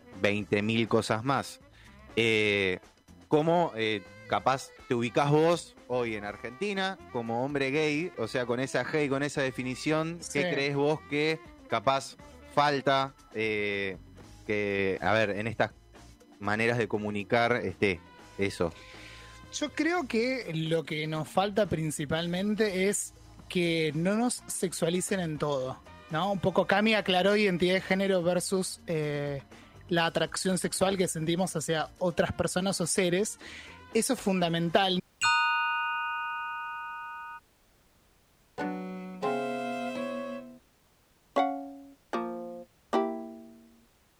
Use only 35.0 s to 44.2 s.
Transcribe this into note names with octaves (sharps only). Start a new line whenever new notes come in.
A#5 D#6 F#6 D#7 F7
F#3 B3 D4 F#4
C#3 B3 C4 C5 E5 F5
E4 C#5
C#4 F5 F#5
F3 A#3
A#3 E4 G4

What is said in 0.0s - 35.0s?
20.000 cosas más. ¿Cómo capaz te ubicás vos hoy en Argentina como hombre gay? O sea, con esa G y con esa definición, ¿qué crees vos que capaz falta que, a ver, en estas maneras de comunicar esté eso? Yo creo que lo que nos falta principalmente es que no nos sexualicen en todo. ¿no? Un poco Cami aclaró identidad de género versus eh, la atracción sexual que sentimos hacia otras personas o seres. Eso es fundamental.